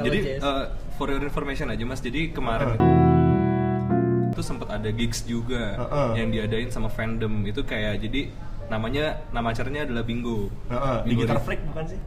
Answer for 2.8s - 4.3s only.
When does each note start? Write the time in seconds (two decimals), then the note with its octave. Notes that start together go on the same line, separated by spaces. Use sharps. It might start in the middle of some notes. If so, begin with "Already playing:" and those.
Already playing: F2 C3 E3 A3 C4 E4 F#4
3.29 E2 B2 G3
3.89 B2 F#3 A3 C#4 F4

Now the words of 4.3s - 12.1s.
itu sempat ada gigs juga Heeh. yang diadain sama fandom itu kayak jadi namanya nama acaranya adalah bingo Heeh, di Bingo Guitar Freak bukan sih?